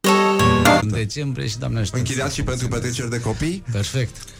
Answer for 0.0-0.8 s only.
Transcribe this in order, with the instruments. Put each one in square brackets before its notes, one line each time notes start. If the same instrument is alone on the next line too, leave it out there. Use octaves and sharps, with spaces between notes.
[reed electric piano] G3 G4 [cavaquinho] A4 C#5 D#5
[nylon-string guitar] E2 A#2 [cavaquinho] C#5
[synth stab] D#3 D4 [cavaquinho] F5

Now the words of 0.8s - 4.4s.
în decembrie și Doamne ajută. Închiriați și pentru petreceri de copii? Perfect.